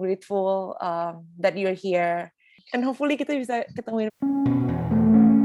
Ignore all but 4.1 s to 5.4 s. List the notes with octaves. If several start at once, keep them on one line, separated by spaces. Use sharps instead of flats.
C#4
B2
E2
A3
C#4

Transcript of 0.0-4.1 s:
grateful um, that you're here and hopefully kita bisa ketemu